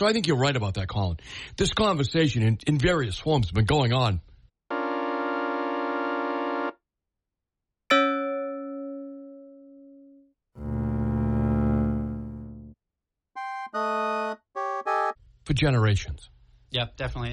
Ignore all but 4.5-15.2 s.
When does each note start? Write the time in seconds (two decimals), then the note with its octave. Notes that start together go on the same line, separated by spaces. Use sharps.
4.70 C#4 D4 F4 A#4
7.90 C#4 C#5 E6 A6 D7
10.59 D2 A#2
13.36 G5 C6
13.74 A3 D#5 D#6 F#6
14.56 G4 C#5
14.86 G4 A4 D#5 G#5